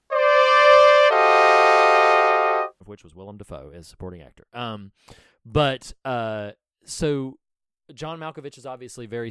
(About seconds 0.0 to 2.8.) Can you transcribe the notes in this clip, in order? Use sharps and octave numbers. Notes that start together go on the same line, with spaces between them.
C5 D5
F#4 G4 A4 C5 D#5 F5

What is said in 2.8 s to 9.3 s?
of which was Willem Dafoe as supporting actor. Um, but uh, so John Malkovich is obviously very